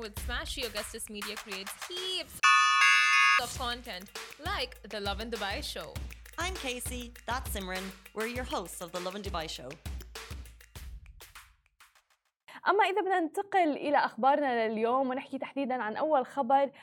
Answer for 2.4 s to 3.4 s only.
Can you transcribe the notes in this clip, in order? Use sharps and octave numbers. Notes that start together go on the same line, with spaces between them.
C#6 D#6 F#6 A6 D7 E7
C#6 G#6 C7 C#7 F7
C#7 D#7